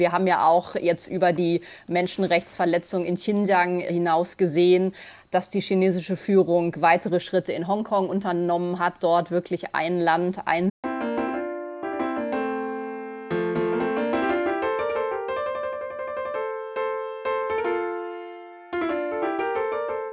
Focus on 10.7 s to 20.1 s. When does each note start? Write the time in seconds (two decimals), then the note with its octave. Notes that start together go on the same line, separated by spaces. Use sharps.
10.84 C4 E4
11.01 A#3 D4
11.17 C4 E4
11.28 E4
11.34 D4 F4
11.83 E4 G4
11.92 D4
11.99 C4 E4
12.16 A#3 D4
12.32 A3 C4
13.30 F3 A3
13.55 F3 A3
13.73 A#3
13.80 A3 C4
13.96 A#3 D4
14.13 C4 E4
14.22 G4
14.29 D4 F4
14.46 E4 G4
14.62 A4 C5
14.79 A#4 D5
14.90 A#4
14.95 A4 C5
15.11 G4 A#4
15.28 C5
15.36 D5
15.46 C5
15.55 D5
15.63 C5
15.73 D5
15.81 C5
15.90 D5
15.99 C5
16.07 D5
16.17 C5
16.25 D5
16.34 A4 C5
16.76 A4 C5
17.25 A4 C5
17.50 A4
17.58 A#4
17.64 F4 A4
18.73 F4
18.81 E4
18.89 D4 F4
19.11 A4
19.22 E4 G4
19.39 G4 A#4
19.55 A4 C5
19.72 A#4 D5
19.88 A4 C5